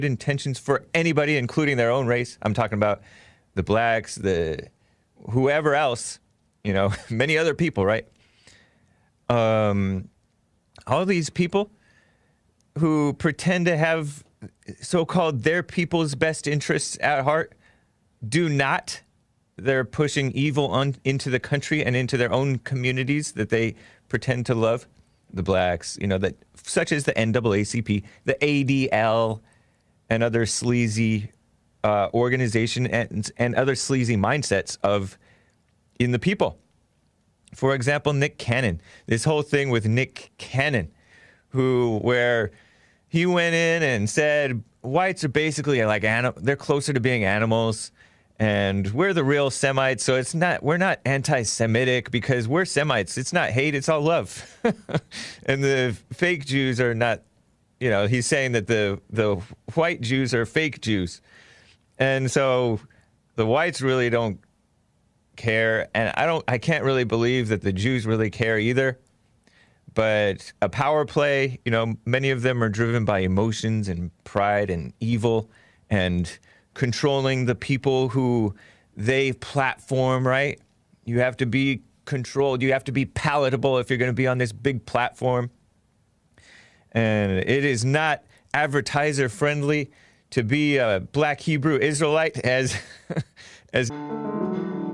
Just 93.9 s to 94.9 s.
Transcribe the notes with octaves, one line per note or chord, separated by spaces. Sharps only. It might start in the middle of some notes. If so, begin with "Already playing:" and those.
Already playing: D3
A3
G#3
E3
F#3
E3
D3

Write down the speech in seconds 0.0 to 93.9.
intentions for anybody, including their own race. I'm talking about the blacks, the whoever else, you know, many other people, right? Um, all these people who pretend to have so-called their people's best interests at heart do not. They're pushing evil on into the country and into their own communities that they pretend to love. The blacks you know that such as the NAACP the ADL and other sleazy uh, organization and, and other sleazy mindsets of in the people. For example Nick Cannon. This whole thing with Nick Cannon who where he went in and said whites are basically like anim- they're closer to being animals and we're the real semites so it's not we're not anti-semitic because we're semites. It's not hate it's all love. And the fake jews are not you know he's saying that the the white jews are fake jews. And so the whites really don't care and i don't i can't really believe that the jews really care either but a power play, you know, many of them are driven by emotions and pride and evil and controlling the people who they platform, right? You have to be controlled. You have to be palatable if you're going to be on this big platform. And it is not advertiser friendly to be a black Hebrew Israelite as as